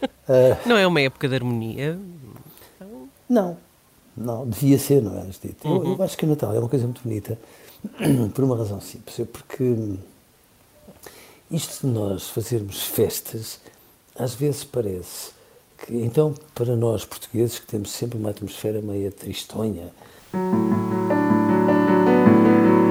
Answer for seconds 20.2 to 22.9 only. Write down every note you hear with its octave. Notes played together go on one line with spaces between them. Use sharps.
F#3
A2
A2
F#3
D4
A2
F#3
D4
F#3
B3
A2
B3
F#3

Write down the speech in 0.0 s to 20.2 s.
Uh, não é uma época de harmonia? Não, não, devia ser, não é? Dito. Uhum. Eu, eu, acho que o Natal é uma coisa muito bonita, por uma razão simples, é porque isto de nós fazermos festas, às vezes parece então, para nós portugueses, que temos sempre uma atmosfera meio tristonha,